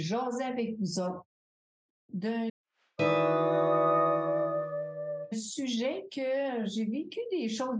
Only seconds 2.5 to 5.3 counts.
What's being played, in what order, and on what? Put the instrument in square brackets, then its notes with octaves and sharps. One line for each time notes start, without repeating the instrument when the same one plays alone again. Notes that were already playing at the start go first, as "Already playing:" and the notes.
[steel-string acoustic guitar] D#3 B4 E5 [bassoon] E3 [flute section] F#4 D#6 [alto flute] D5